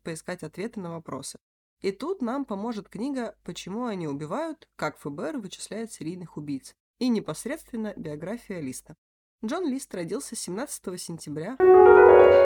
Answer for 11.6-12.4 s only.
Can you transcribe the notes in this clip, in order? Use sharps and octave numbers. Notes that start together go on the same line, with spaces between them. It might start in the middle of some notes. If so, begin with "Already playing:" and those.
Already playing: F#4
G#4
A#4
B4
C#5
C#5